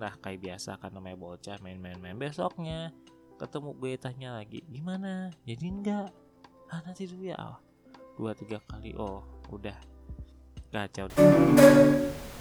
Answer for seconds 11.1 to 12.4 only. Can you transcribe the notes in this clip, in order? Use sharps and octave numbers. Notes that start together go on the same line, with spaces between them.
D3 F#3 D5
C#3 E3
B2 D3
D5
C#5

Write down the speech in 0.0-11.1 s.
lah kayak biasa kan namanya bocah main-main-main besoknya. Ketemu gue tanya lagi. Gimana? Jadi enggak. Ah nanti dulu ya. Oh, dua tiga kali. Oh udah. Kacau